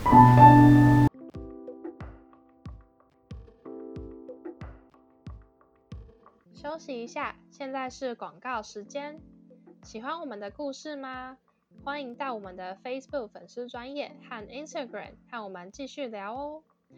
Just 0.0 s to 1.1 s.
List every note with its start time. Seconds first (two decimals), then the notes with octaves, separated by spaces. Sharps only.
0.06 B5
0.12 B2 A5
0.38 D4 A5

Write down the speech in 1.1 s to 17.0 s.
休息一下，现在是广告时间。喜欢我们的故事吗？欢迎到我们的 Facebook 粉丝专业和 Instagram 和我们继续聊哦。